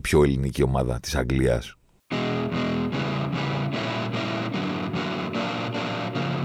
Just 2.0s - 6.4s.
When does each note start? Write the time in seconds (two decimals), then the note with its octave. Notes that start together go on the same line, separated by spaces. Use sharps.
2.12 E2 B2 G#3
2.52 E2 B2 G#3
2.92 E2 C#3 E3 G3
3.32 E2 C#3 E3 G3
3.73 A#2 G3 A#3 C#4 E4
4.13 A#2 G3 A#3 C#4 E4
4.54 F#2 D3 F#3 A#3
4.93 F#2 D3 F#3 A#3
5.35 A#2 F#3 A#3 D4
5.74 A#2 F#3 A#3 D4
6.15 C#3 F3 A#3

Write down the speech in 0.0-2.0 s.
η πιο ελληνική ομάδα της Αγγλίας.